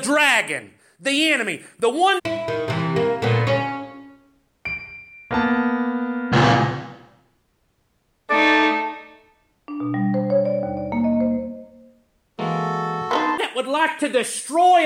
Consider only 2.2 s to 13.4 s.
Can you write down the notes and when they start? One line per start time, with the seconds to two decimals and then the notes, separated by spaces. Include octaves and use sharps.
2.25 E4
2.48 D#3
2.68 C3 E3
2.96 A#3
3.22 A#2 D3 B3
3.47 C#4
4.65 D7
5.31 A#3 B3 A5
6.32 C#2 A#2
8.30 A3 D#4 D5
9.68 D4
9.80 B2
9.94 G3
10.14 C5
10.30 C#5
10.45 D5
10.63 D#2
10.77 D5
10.92 A#3
11.04 D#5
11.20 C5
12.39 E3 G#3 A#3 F#4 A4
13.11 B3 C4 D#4 A5 C6